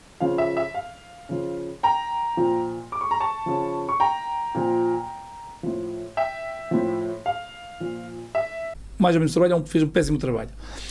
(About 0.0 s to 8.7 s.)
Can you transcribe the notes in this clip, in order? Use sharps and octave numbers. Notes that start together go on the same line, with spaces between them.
C#3 F3 F5
E5
E5
F5
C#3 F3
G5 A#5
A#2 F3
D6
C#6
A#5
A5 C#6
C#3 F3
C#6
G5 A#5
A#2 F3
A2 F3
E5 G5
A2 F3
F5
A#2 F3
E5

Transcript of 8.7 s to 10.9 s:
mais ou menos trabalho, ou fez um péssimo trabalho.